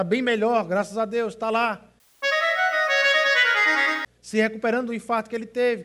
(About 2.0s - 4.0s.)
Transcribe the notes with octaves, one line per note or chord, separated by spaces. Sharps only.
C#5
D#5
E5
F#5
D#5
C#5
C#5
D#5
C#5
B4
A#4
G#4
D#4
C#4
D#4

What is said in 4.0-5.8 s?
se recuperando do infarto que ele teve.